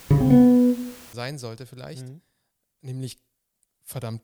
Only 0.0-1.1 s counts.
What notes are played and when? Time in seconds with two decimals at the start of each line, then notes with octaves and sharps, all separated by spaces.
0.10 C#3
0.20 C4
0.30 B3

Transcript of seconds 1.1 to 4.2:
sein sollte, vielleicht. Mhm. Nämlich verdammt